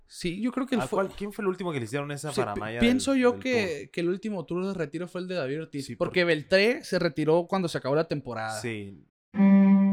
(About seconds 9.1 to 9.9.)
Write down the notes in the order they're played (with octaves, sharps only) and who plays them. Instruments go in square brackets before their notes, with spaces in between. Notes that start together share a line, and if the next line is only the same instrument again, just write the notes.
[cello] G3